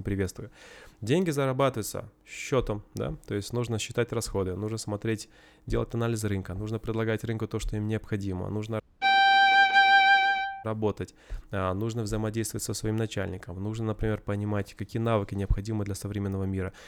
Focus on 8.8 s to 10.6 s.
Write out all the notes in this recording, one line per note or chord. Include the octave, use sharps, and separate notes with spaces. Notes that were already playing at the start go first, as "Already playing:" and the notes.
G5
G5